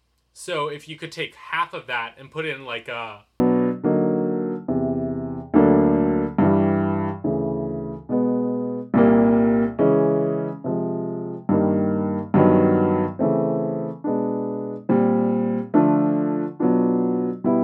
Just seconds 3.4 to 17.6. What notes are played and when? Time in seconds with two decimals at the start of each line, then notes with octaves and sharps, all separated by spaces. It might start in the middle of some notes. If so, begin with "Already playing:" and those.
Already playing: B2 F#3 B3 D4
3.84 D3 F#3 A#3 D#4
4.68 E2 C3 E3
5.54 D2 D3 F#3 A#3 D4
6.38 G2 E3 G3
7.24 D2 C#3 E3
8.09 B2 G#3 B3
8.94 C2 A#2 G3 A#3
9.79 C#3 E3 G#3 C#4
10.64 C3 F3 G#3
11.49 G2 D#3 G3 A#3
12.34 G2 D#3 F#3 B3
13.19 C#3 E3 A3 C4
14.04 B2 G#3 B3 D4
14.89 A#2 G3 C4
15.74 D3 F3 A3 D4 F4
16.60 B2 F#3 B3 D4 F4
17.44 B2 G3 B3 E4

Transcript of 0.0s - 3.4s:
So if you could take half of that and put in like a